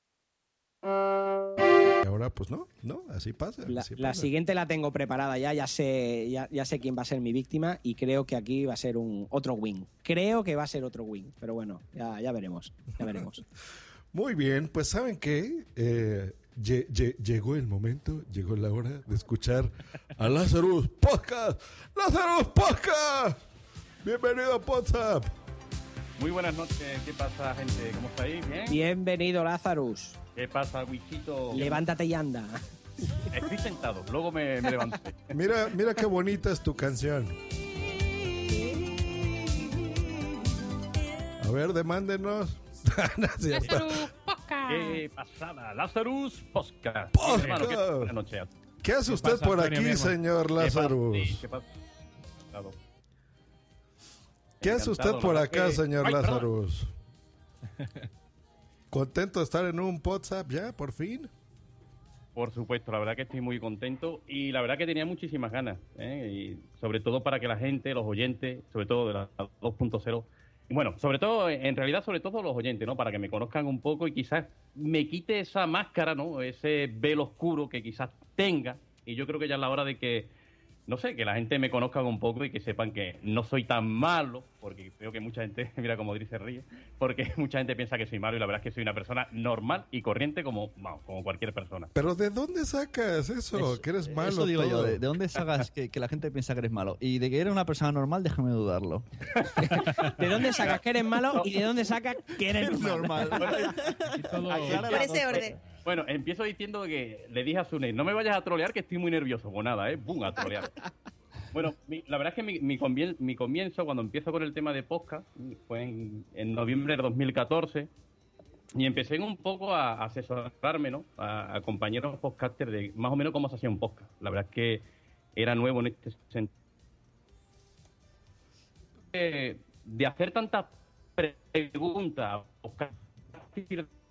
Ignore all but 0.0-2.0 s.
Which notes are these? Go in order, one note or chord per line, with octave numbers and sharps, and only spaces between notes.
G3
F4 G4 D5